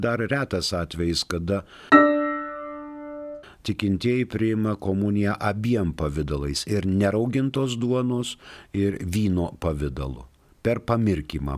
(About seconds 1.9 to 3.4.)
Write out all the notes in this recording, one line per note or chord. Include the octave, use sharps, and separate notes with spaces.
D4 E6 A#6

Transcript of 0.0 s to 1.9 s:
dar retas atvejis, kada